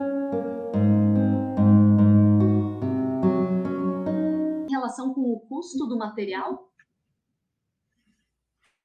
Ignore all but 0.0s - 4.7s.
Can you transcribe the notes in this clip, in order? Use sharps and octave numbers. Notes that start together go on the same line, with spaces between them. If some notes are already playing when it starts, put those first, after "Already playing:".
Already playing: C#4
A#3
G#2
C4
G#2
G#2
F#4
C3
F#3
C#4
D#4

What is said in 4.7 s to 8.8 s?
relação com o custo do material?